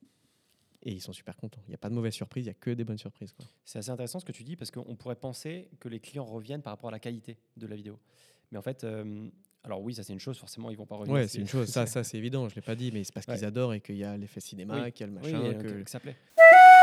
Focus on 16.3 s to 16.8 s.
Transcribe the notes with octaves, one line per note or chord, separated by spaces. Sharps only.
E5
F#5